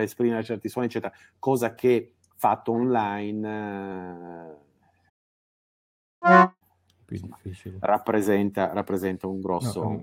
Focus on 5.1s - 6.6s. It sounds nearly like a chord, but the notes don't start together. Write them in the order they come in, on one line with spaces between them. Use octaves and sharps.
F4 F#3 F#4